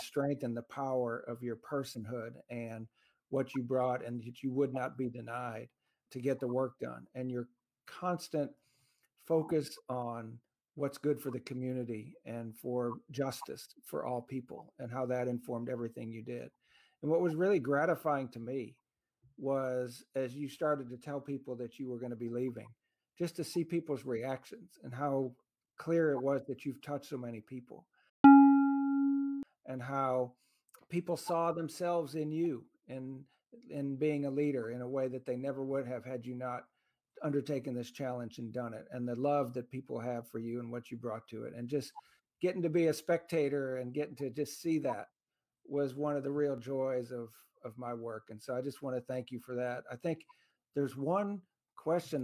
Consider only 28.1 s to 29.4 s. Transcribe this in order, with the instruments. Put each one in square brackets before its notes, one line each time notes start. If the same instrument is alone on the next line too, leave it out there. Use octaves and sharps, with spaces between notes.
[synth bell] C#4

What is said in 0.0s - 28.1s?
strength and the power of your personhood and what you brought and that you would not be denied to get the work done and your constant focus on what's good for the community and for justice for all people and how that informed everything you did. And what was really gratifying to me was as you started to tell people that you were going to be leaving, just to see people's reactions and how clear it was that you've touched so many people